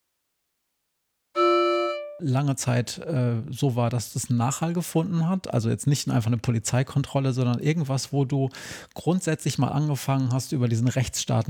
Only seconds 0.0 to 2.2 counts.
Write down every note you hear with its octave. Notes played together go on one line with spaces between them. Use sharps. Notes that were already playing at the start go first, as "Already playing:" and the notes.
F4 D5 E6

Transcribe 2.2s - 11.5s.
lange Zeit äh, so war, dass das Nachhall gefunden hat. Also jetzt nicht einfach eine Polizeikontrolle, sondern irgendwas, wo du grundsätzlich mal angefangen hast, über diesen Rechtsstaat